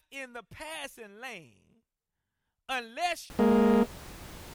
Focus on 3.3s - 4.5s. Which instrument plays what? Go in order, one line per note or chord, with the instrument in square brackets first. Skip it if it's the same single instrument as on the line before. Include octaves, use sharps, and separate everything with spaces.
[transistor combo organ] G#3 A#3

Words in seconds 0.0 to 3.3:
in the passing lane unless